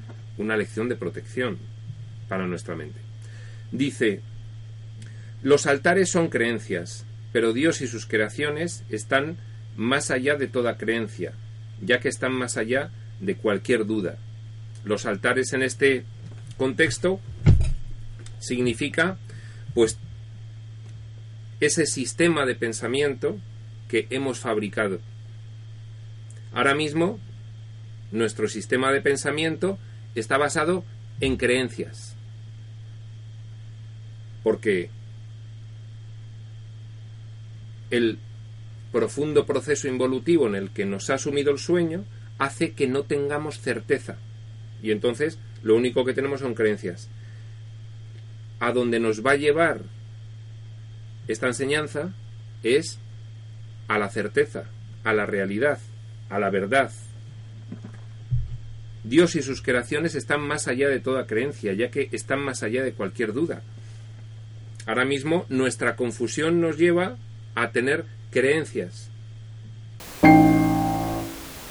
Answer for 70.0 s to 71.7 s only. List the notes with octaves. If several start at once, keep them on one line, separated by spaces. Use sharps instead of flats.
A1 D#4 G5 C7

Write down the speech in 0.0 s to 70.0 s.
una lección de protección para nuestra mente. Dice, los altares son creencias, pero Dios y sus creaciones están más allá de toda creencia, ya que están más allá de cualquier duda. Los altares en este contexto significa pues ese sistema de pensamiento que hemos fabricado. Ahora mismo nuestro sistema de pensamiento está basado en creencias. Porque el profundo proceso involutivo en el que nos ha sumido el sueño hace que no tengamos certeza. Y entonces lo único que tenemos son creencias. A donde nos va a llevar esta enseñanza es a la certeza, a la realidad, a la verdad. Dios y sus creaciones están más allá de toda creencia, ya que están más allá de cualquier duda. Ahora mismo nuestra confusión nos lleva a tener creencias